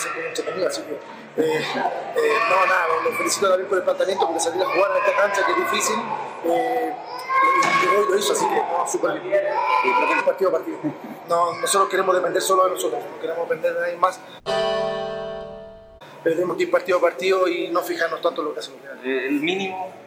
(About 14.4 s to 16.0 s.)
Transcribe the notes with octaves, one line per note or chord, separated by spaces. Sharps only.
D#3 G3 A3 A4 B4 G5